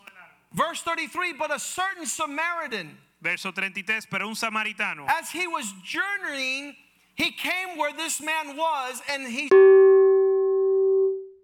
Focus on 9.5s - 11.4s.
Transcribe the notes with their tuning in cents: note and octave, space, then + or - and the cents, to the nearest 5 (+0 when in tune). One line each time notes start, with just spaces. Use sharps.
G4 -30